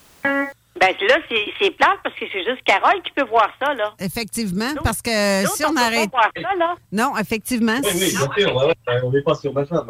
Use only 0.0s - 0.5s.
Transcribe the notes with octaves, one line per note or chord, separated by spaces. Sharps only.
C#4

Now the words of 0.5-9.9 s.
Ben là, c'est c'est plate parce que c'est juste Carole qui peut voir ça, là. Effectivement, parce que si on pas arrête. voir ça, là. Non, effectivement. Oui, oui, bien sûr, ouais, ouais, on n'est pas sur ma femme.